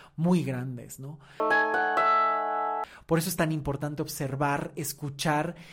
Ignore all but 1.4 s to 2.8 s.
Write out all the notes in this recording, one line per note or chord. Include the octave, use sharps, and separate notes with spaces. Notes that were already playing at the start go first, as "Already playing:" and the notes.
Already playing: A3 D#4
G#5
F#5
E5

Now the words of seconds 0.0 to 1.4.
muy grandes, ¿no?